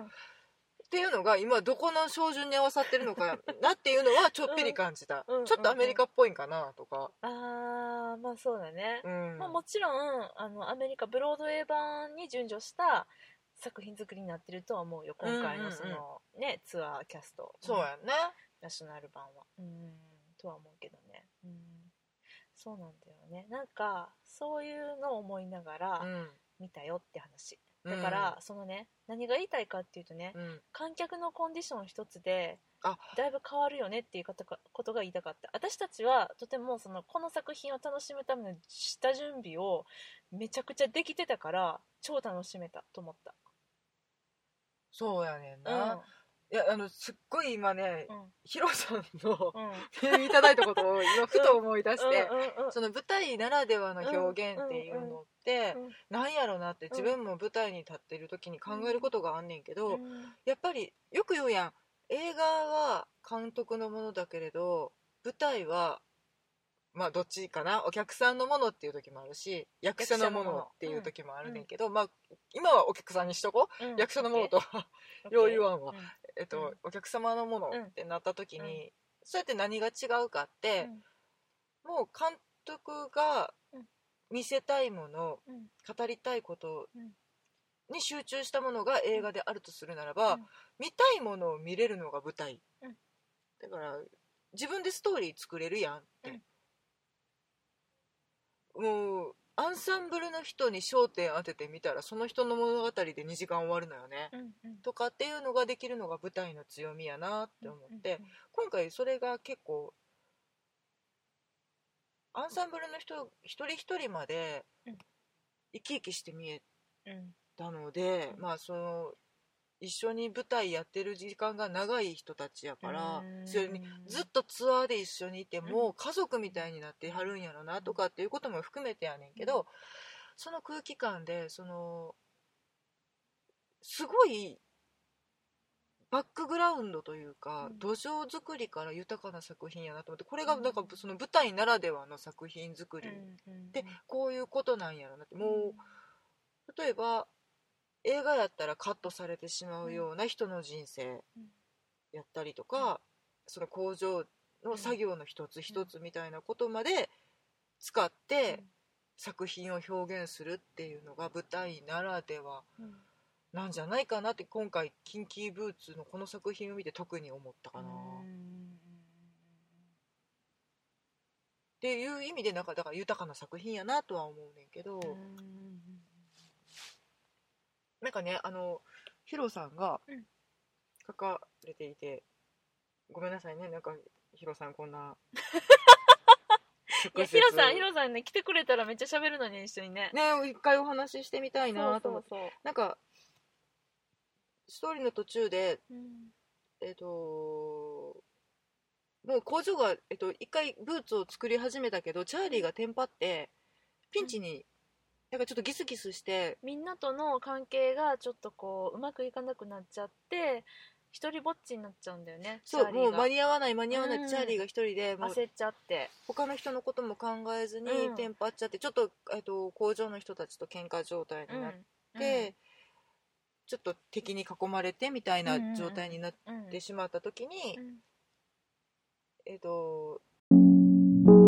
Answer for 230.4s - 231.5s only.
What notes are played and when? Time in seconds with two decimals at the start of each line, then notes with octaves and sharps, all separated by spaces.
230.51 F#3 A#3 C#4
231.25 F#3 A#3 D#4 G#4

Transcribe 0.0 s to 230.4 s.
っていうのが今どこの照準に合わさってるのかなっていうのはちょっぴり感じた、うん。うん。ちょっとアメリカっぽいんかなと。か、あーまあそうだね、うん。まあ、もちろんあのアメリカブロードウェイ版に準拠した作品作りになってるとは思うよ今回のその、ねツアーキャスト。そうやん。ね、ナショナル版は。うん。とは思うけどね。うんそうなんだよね。なんかそういうのを思いながらうん。見たよって話。だから、そのね何が言いたいかっていうとね、うん。観客のコンディション一つであ。だいぶ変わるよねっていうことが言いたかった。私たちはとてもそのこの作品を楽しむための下準備をめちゃくちゃできてたから超楽しめたと思った。そうやねんうん。な、いやあのすっごい今ねうん。ヒロさんのうん。メールいただいたことを今ふと思い出して、その舞台ならではの表現っていうのって、うんなんやろなって自分も舞台に立ってる時に考えることがあんねんけど、うん。やっぱりよく言うやん映画は監督のものだけれど舞台はまあどっちかなお客さんのものっていう時もあるし役者のものっていう時もあるねんけど、まあ今はお客さんにしとこう、うん。役者のものと OK よう言わ えっとうん。お客様のものってなった時に、そうやって何が違うかって、もう監督がうん。見せたいもの、うん。語りたいことうん。に集中したものが映画であるとするならば、うん。見たいものを見れるのが舞台、うん。だから自分でストーリー作れるやんって、もうアンサンブルの人に焦点当ててみたらその人の物語で2時間終わるのよね、うんうん。とかっていうのができるのが舞台の強みやなって思って、今回それが結構アンサンブルの人一人一人までうん生き生きして見えうんうん。たので、まあその一緒に舞台やってる時間が長い人たちやからうんそれにずっとツアーで一緒にいても家族みたいになってはるんやろなとかっていうことも含めてやねんけどその空気感でそのすごいバックグラウンドというか、うん。土壌作りから豊かな作品やなと思ってこれがなんかうんその舞台ならではの作品作りでこういうことなんやろなって。もう例えば映画やったらカットされてしまうような人の人生うん。やったりとか、その工場の作業の一つ一つみたいなことまで使って作品を表現するっていうのが舞台ならではうん。なんじゃないかなって今回「キンキーブーツ」のこの作品を見て特に思ったかな。うん。っていう意味でなんかだから豊かな作品やなとは思うねんけど、うんなんかねあのヒロさんがうん。書かれていて、ごめんなさいねなんかヒロさんこんないやヒロさんヒロさんね来てくれたらめっちゃ喋るのに一緒にね。ね一回お話ししてみたいなと思ってそう。そうなんかストーリーの途中でそううん。えっ、ともう工場が、えっと、一回ブーツを作り始めたけどチャーリーがテンパってピンチに、なんかちょっとギスギスして。みんなとの関係がちょっとこううまくいかなくなっちゃって一人ぼっちになっちゃうんだよねチそうもう間に合わない間に合わない、うん。チャーリーが一人で焦っちゃって。他の人のことも考えずにうん。テンパっちゃって、ちょっと,、えっと工場の人たちと喧嘩状態になって、ちょっと敵に囲まれてみたいな状態になっうん。てしまった時に、うん。えっと